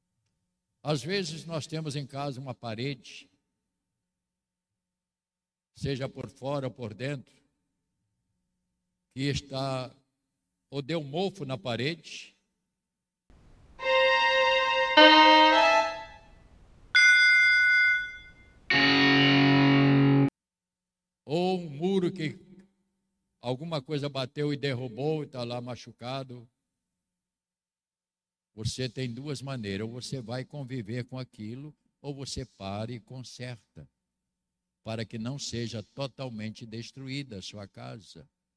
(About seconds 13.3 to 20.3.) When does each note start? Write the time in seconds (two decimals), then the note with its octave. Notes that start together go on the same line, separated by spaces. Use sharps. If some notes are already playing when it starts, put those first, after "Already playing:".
13.81 C5 A#5
14.97 D#4 C5
15.52 E5 G#5 A5
16.95 F#6 C7
18.71 C#3 F#4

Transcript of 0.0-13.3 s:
Às vezes nós temos em casa uma parede seja por fora ou por dentro, que está ou deu mofo na parede,